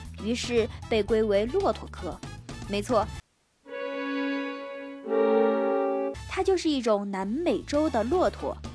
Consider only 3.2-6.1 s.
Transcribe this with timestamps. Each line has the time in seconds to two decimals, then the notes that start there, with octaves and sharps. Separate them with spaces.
3.68 C#4 B4 C#5
5.06 A3 C#4 G4 A#4